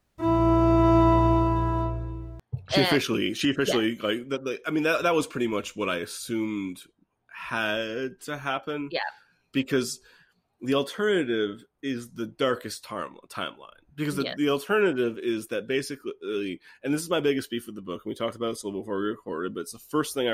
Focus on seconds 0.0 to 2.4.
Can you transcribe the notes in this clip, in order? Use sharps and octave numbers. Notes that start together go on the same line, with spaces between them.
A#1 E4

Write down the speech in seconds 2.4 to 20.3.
she and- officially she officially like that. Like, I mean that that was pretty much what I assumed had to happen. Yeah. Because the alternative is the darkest time, timeline. Because the, Yes. the alternative is that basically, and this is my biggest beef with the book, and we talked about this a little before we recorded, but it's the first thing I